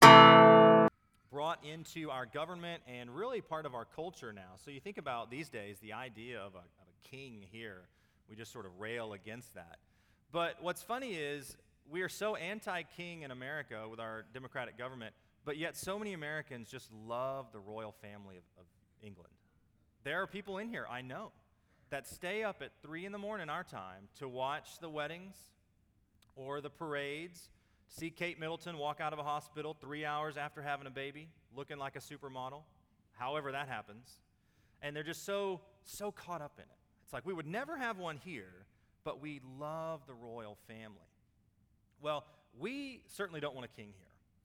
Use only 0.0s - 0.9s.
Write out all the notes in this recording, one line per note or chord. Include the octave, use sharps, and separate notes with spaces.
C3 E3 A3